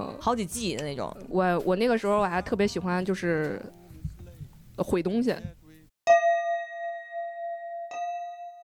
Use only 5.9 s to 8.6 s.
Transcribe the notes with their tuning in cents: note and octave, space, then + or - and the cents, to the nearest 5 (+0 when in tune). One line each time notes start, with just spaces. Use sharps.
F5 -40
F5 +0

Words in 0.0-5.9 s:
嗯好几季的那种。我我那个时候我还特别喜欢就是呃毁东西，